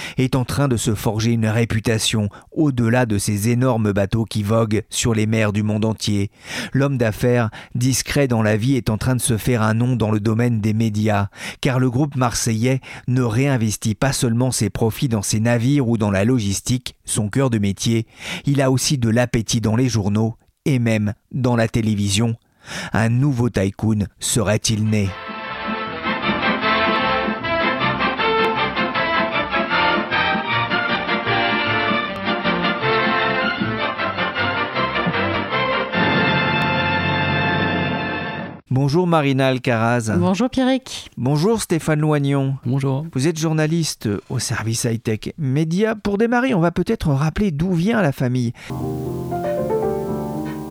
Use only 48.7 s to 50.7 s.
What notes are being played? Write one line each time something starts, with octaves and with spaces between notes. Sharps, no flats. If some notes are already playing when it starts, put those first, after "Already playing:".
Already playing: F1 D#2
D#2
F3
F3 F5
D5
D2 C5
A4
D2 G4
D2
D#3